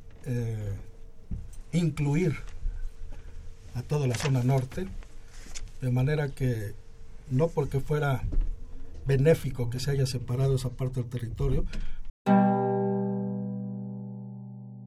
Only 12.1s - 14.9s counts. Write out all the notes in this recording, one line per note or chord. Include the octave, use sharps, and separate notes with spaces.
B2 G3